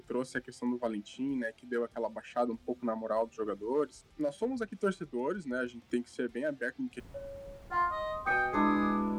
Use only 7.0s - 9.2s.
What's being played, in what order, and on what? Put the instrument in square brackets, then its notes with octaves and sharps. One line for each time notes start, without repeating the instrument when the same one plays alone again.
[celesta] C#5
[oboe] F4 [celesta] F#5 C6
[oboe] D#5
[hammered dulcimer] B2 D#5 G#5 [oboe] G5 [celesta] D#6 C#7
[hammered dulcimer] G#3 D4 E4 [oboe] G#4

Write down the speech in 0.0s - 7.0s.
trouxe a questão do Valentim, né, que deu aquela baixada um pouco na moral dos jogadores, nós somos aqui torcedores, né, a gente tem que ser bem aberto no que